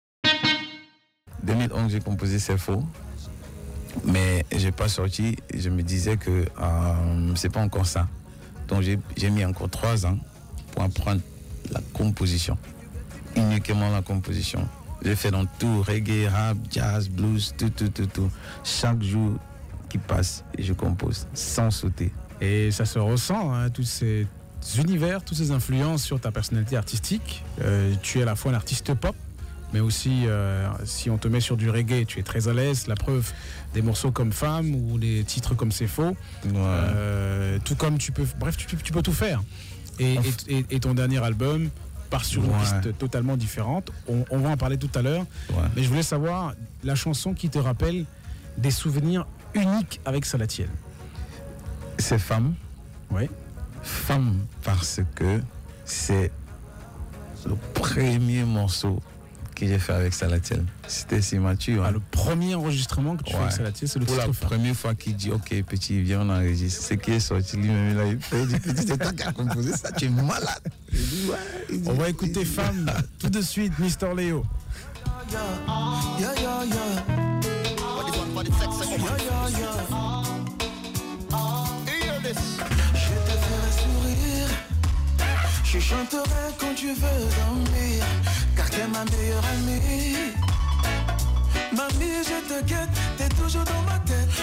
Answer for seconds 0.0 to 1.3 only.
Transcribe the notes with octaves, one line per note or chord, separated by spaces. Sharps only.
D#4
D#4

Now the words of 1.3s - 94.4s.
2011, j'ai composé C'est faux. Mais j'ai pas sorti. Je me disais que euh, c'est pas encore ça. Donc j'ai mis encore trois ans pour apprendre la composition. Uniquement la composition. J'ai fait dans tout, reggae, rap, jazz, blues, tout, tout, tout, tout. Chaque jour qui passe, je compose sans sauter. Et ça se ressent, hein, tous ces univers, toutes ces influences sur ta personnalité artistique. Euh, tu es à la fois un artiste pop, mais aussi, euh, si on te met sur du reggae, tu es très à l'aise. La preuve, des morceaux comme Femme ou des titres comme C'est faux. Euh, tout comme tu peux. Bref, tu, tu peux tout faire. Et, et- et- et ton dernier album part sur une Ouais. piste totalement différente. On, on va en parler tout à l'heure. Mais je voulais savoir la chanson qui te rappelle des souvenirs uniques avec Salatiel. C'est Femme. Oui. Femme parce que c'est le premier morceau que j'ai fait avec Salatiel. C'était si mature. Ah, le premier enregistrement que tu fais avec Salatiel, c'est le Pour la première fois qu'il dit Ok, petit, viens, on enregistre. Ce qui est sorti lui-même, il a eu peur. Il dit Petit, c'est toi qui as composé ça, tu es malade. On va écouter Femme tout de suite, Mister Léo. Yeah, yeah, yeah. What chanterai quand tu veux dormir. Car t'es ma meilleure amie. Mamie, je te guette, t'es toujours dans ma tête.